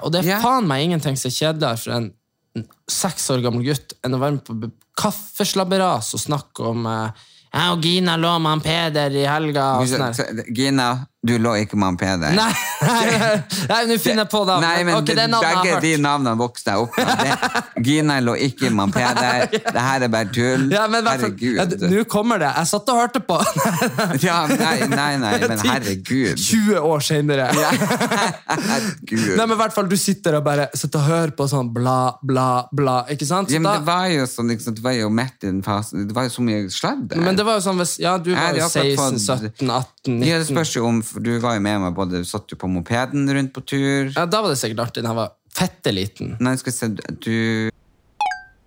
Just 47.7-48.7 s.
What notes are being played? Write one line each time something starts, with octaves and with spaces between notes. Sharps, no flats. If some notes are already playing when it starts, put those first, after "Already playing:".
G#5
F#5
G6